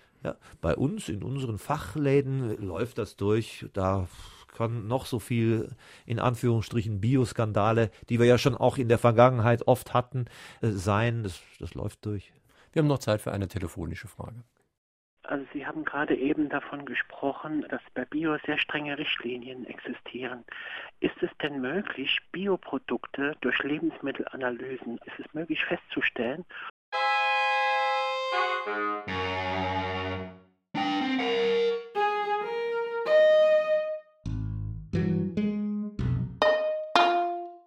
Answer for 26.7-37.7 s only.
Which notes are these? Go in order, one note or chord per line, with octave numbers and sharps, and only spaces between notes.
C5 E5 G#5
F#4 G#4
G#2
F#2
D4 G5
C4
A#4 F#5
G#4
A#4
D#5
G#1
G2 E3 F#3
G#3
F1 B1
D#5
F4